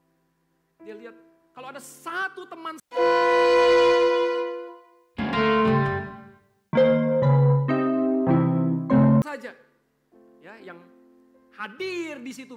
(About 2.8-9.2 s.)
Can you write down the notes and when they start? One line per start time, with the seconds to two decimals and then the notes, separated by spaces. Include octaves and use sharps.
2.95 F4 B4
5.18 D2 G#3 A#3 C#4
5.33 D2 A3 A#4 F5 C6
5.65 G#2 C#3 G3
5.85 F#2 A3
6.73 D#3 A#3 C5
7.22 C#3 B4 B5
7.68 C4 D#4 G4 E5
8.27 C3 E3 C4 D#4 E4
8.90 C#3 A3 C4 C#5 C6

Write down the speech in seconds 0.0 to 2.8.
Dia lihat kalau ada satu teman